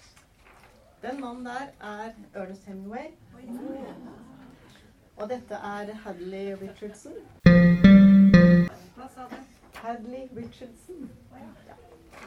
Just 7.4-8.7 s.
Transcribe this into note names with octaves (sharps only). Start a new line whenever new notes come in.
F3
G3
F3